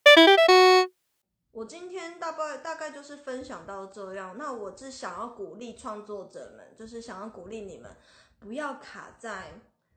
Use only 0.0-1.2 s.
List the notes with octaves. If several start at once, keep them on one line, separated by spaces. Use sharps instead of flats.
D5
E4
G4
E5
F#4